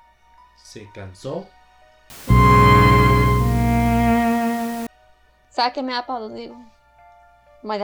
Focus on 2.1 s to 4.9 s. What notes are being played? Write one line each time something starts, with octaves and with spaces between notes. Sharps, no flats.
B1 G#2 C#3 C6
A#3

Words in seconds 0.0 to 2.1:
¿Se cansó?